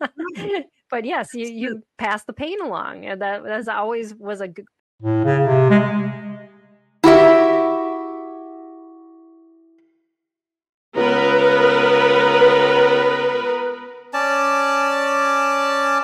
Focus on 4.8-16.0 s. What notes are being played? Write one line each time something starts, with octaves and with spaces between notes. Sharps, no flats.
A2
C#3
C3
G#3
E4 F#4 G4 E5
C#2 B3 A#4 B4
C#4 D5 A5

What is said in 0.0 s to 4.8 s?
but yes, you you pass the pain along, and that that's always was a